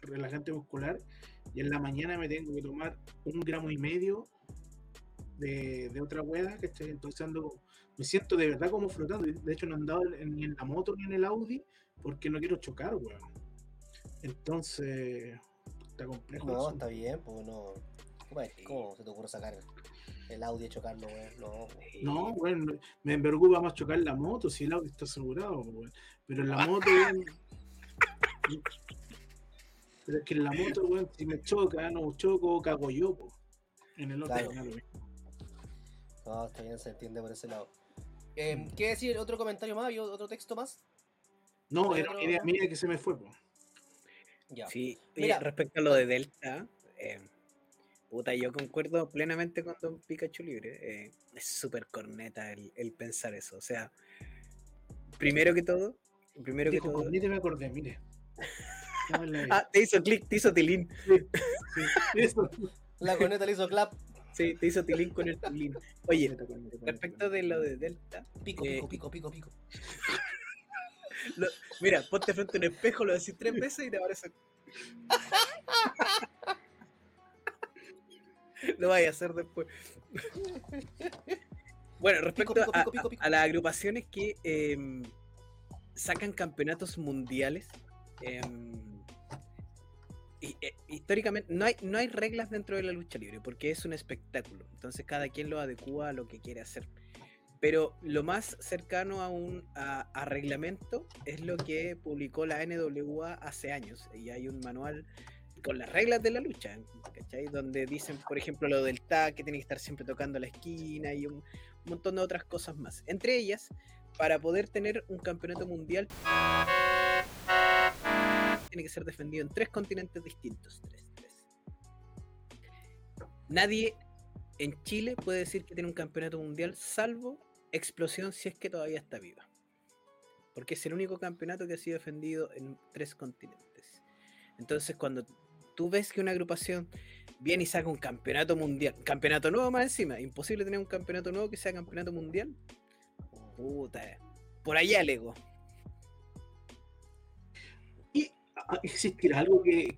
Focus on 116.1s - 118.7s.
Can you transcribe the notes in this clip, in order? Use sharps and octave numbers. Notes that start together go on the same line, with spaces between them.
E2 E4 C#5 G#5 D#6
F#4 C5 C#5
F#4 C5 C#5 E5 F#5 A#5
G#3 A#3 D4 E4